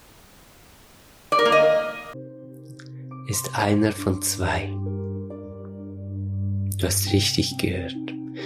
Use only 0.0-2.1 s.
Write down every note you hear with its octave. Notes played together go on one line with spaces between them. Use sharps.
D5
A#4
A#3
D#5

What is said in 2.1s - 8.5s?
ist einer von zwei. Du hast richtig gehört.